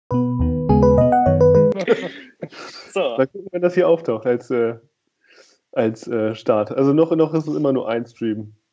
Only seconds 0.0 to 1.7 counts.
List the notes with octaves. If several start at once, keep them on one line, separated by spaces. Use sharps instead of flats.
B2 B3 B4
D#2 D#3 B3
D#2 C#3 G#3 B3 G#4
B4
B2 B3 D#5
F#5
F#2 D#3 B3 C#5
B4
D#3 G#3 B4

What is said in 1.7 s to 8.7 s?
so. Mal gucken, wenn das hier auftaucht als, äh, als äh, Start. Also noch, noch ist es immer nur ein Stream.